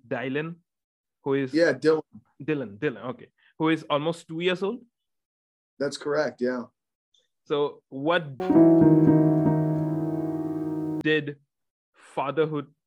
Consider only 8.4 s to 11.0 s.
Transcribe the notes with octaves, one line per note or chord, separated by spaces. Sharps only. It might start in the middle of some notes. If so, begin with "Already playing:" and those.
Already playing: F#3 F#4
D#4
E3 E4
D#3 D#4
D#3 D#4
D#3 D#4